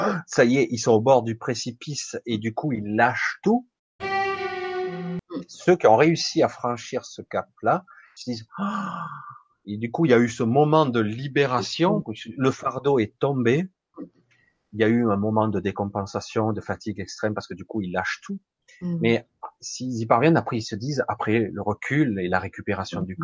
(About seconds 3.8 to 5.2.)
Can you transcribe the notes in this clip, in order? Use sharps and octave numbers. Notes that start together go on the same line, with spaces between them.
G4
F#4
F3